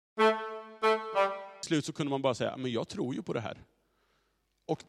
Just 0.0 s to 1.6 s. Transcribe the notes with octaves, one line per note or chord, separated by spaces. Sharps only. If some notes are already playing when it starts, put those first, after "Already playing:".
A3
A3
G3